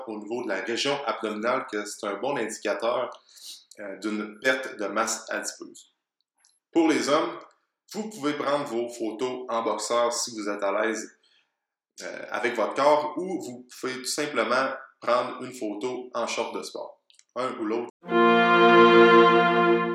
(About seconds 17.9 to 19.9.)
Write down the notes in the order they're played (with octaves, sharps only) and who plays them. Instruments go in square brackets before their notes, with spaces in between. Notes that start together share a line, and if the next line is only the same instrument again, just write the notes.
[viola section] F3 A#3 F4